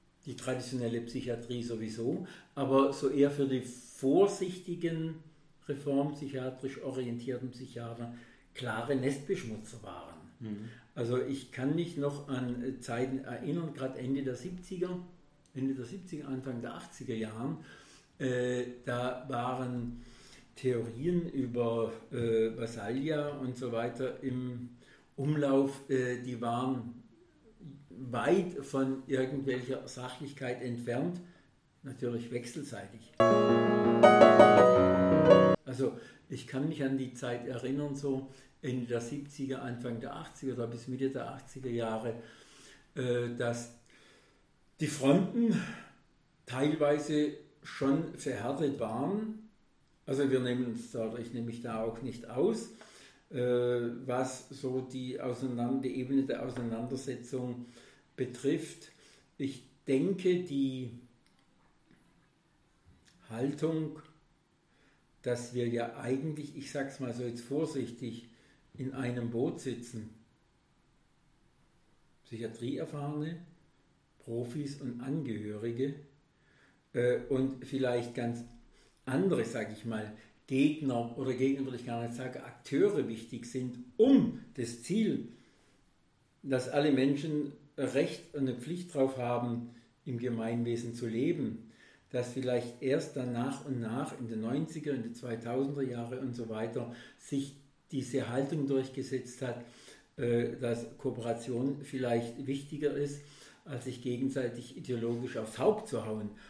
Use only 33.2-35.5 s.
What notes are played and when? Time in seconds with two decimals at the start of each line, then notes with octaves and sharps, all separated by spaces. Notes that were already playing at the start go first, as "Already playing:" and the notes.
Already playing: A#2 C#5 E5
33.30 G#3
33.49 A#2
33.66 G#3
33.84 A#2
34.03 G#3 D#5 F#5
34.21 A#2 C#5 E5
34.39 G#3 D#5 F#5
34.57 F#3 B4 D#5
34.75 F#2
34.94 F#2
35.11 D#3
35.25 B4
35.30 F#3 C#5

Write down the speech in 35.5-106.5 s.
Also ich kann mich an die Zeit erinnern, so Ende der 70er, Anfang der 80er oder bis Mitte der 80er Jahre, äh, dass die Fronten teilweise schon verhärtet waren. Also wir nehmen uns da, ich nehme mich da auch nicht aus, äh, was so die, Auseinander, die Ebene der Auseinandersetzung betrifft. Ich denke, die Haltung, dass wir ja eigentlich, ich sage es mal so jetzt vorsichtig, in einem Boot sitzen. Psychiatrieerfahrene, Profis und Angehörige äh, und vielleicht ganz andere, sage ich mal, Gegner oder Gegner würde ich gar nicht sagen, Akteure wichtig sind, um das Ziel, dass alle Menschen Recht und eine Pflicht darauf haben, im Gemeinwesen zu leben, dass vielleicht erst dann nach und nach in den 90er, in den 2000er Jahre und so weiter sich diese Haltung durchgesetzt hat, äh, dass Kooperation vielleicht wichtiger ist, als sich gegenseitig ideologisch aufs Haupt zu hauen.